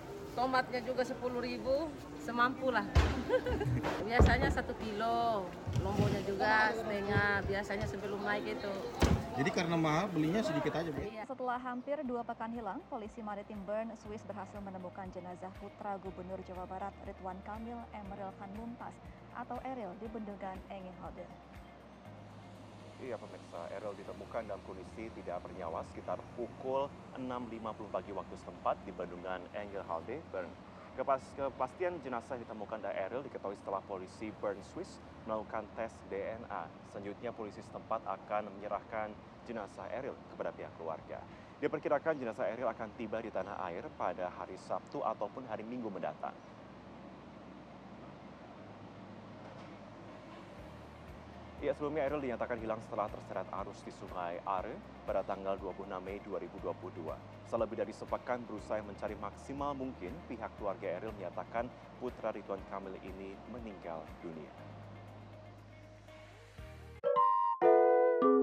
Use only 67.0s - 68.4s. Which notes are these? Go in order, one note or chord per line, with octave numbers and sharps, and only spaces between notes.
B4 C#5 D5
A#5 C6
F4 A4 B4 E5 F#5
C4 G#4 D6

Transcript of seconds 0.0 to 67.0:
tomatnya juga 10.000, semampu lah. biasanya satu kilo, lomboknya juga setengah, biasanya sebelum naik itu. Jadi karena mahal belinya sedikit aja, Bu. Iya. Setelah hampir dua pekan hilang, polisi maritim Bern, Swiss berhasil menemukan jenazah putra Gubernur Jawa Barat Ridwan Kamil Emeril Khan Mumtaz atau Eril di bendungan Engehalde. Iya pemirsa, Eril ditemukan dalam kondisi tidak bernyawa sekitar pukul 6.50 pagi waktu setempat di bendungan Engelhalde, Bern. Kepas, kepastian jenazah ditemukan dari Eril diketahui setelah polisi Bern Swiss melakukan tes DNA. Selanjutnya polisi setempat akan menyerahkan jenazah Eril kepada pihak keluarga. Diperkirakan jenazah Eril akan tiba di tanah air pada hari Sabtu ataupun hari Minggu mendatang. Ya, sebelumnya Eril dinyatakan hilang setelah terseret arus di Sungai Are pada tanggal 26 Mei 2022. Selebih dari sepekan berusaha mencari maksimal mungkin, pihak keluarga Eril menyatakan putra Ridwan Kamil ini meninggal dunia.